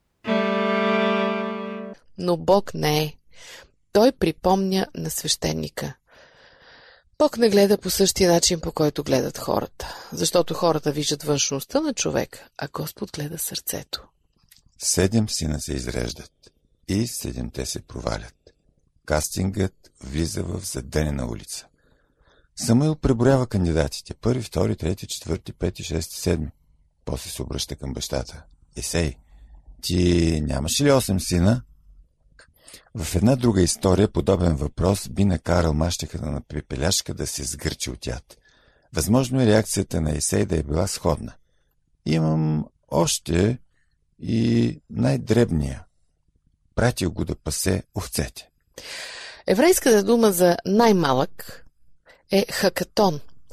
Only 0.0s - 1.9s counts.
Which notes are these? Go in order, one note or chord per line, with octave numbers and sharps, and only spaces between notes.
G3 A3